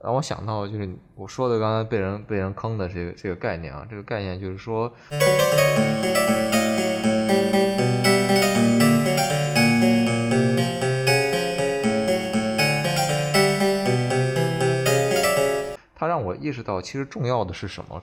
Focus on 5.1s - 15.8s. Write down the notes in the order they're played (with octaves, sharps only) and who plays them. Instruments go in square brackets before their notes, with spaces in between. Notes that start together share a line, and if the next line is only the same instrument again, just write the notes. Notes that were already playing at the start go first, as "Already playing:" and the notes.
Already playing: [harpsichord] D3
B4 C#5
F#3
C5 D5
D3
C#5 D#5
A2
F#3
D5 E5
A2
A2 D#5 F5
F#3
A2
G3
G3
B2
G3 E5 F#5
G3
F#5
D#5 F5
A#2
D3 D5 E5
F#3
F5 G5
D3
A#2 F#5 G#5
F#3
A#2
C3
F3
C3
C#3 F#5 G#5
F3
C#3
A2
F#3
A2
D3 F#5 G#5
F3
F5 G5
D3
G3 E5 F#5
G3
B2
C3
E3
C3
C#3 D#5 F5
F#3
F5
D5 E5
C#3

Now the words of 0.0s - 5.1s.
让我想到就是我说的刚才被人被人坑的这个这个概念啊，这个概念就是说，